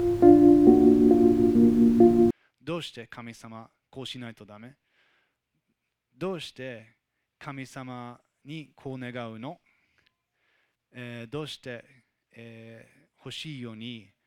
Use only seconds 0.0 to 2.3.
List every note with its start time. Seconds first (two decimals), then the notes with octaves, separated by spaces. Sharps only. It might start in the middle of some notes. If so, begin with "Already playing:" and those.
Already playing: F4
0.22 D4 F4
0.67 A#3 F#4
1.11 F4
1.55 A#3
2.00 F4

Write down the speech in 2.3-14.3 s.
どうして神様こうしないとダメ？どうして神様にこう願うの、えーどうして、えー欲しいように